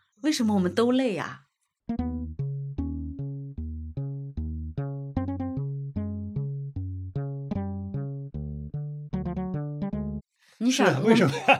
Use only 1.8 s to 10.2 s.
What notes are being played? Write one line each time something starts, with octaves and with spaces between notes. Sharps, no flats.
A#3
D#2 B3
C#3
D#2 C#4
C#3
D#2
C#3
D#2
C#3
F#2 C4
C#4
C4
C#3
F#2 G#3
C#3
F#2
C#3
G#3
F#2 G3
C#3
D2
D3
D2 F#3
F3
F#3
D3
G3
D2 G#3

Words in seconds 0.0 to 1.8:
为什么我们都累呀、